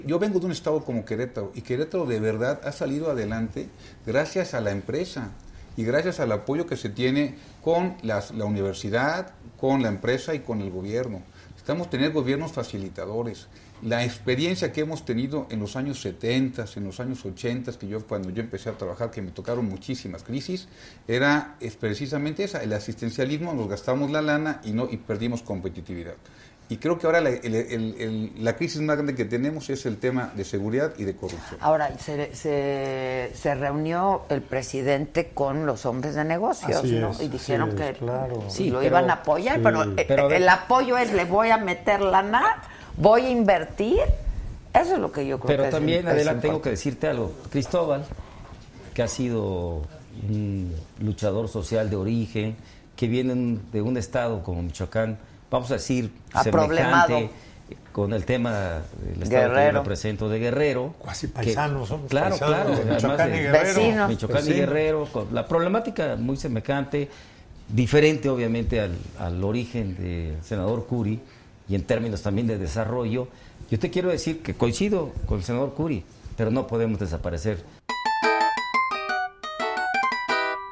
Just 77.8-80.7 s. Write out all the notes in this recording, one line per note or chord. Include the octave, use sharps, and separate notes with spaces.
B5
A5
E4 A4 D#5 G5
A5
B5
C6
G4 D#5 D#6
F#5
D#5
D#4 F#4 A4 E5
F#5
G5
C6
B5
E4 G4 B4 D#5 B5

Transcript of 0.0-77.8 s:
Yo vengo de un estado como Querétaro y Querétaro de verdad ha salido adelante gracias a la empresa y gracias al apoyo que se tiene con las- la universidad, con la empresa y con el gobierno. Estamos teniendo gobiernos facilitadores. La experiencia que hemos tenido en los años 70, en los años 80, que yo cuando yo empecé a trabajar, que me tocaron muchísimas crisis, era es precisamente esa, el asistencialismo, nos gastamos la lana y no y perdimos competitividad. Y creo que ahora la, el- el- el- la crisis más grande que tenemos es el tema de seguridad y de corrupción. Ahora, se, se, se reunió el presidente con los hombres de negocios, Así ¿no? es, y dijeron así que claro. Sí, lo pero- iban a apoyar, sí, pero, eh, pero el apoyo es le voy a meter lana, voy a invertir. Eso es lo que yo creo Pero que es también, es Adela, tengo que decirte algo. Cristóbal, que ha sido un luchador social de origen, que viene de un estado como Michoacán, vamos a decir, Aproblemado. semejante con el tema del estado que Guerrero. yo represento de Guerrero. Cuasi que- paisanos, somos Claro, paisanos claro. Michoacán de- y Guerrero. Vecinos. Michoacán y. Guerrero, con la problemática muy semejante, diferente obviamente al, al origen del senador Curi y en términos también de desarrollo. Yo te quiero decir que coincido con el senador Curi, pero no podemos desaparecer